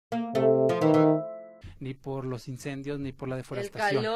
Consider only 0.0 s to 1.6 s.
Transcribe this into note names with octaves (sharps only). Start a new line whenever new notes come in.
A#3
C3 A3
F3
D#3 E3
E3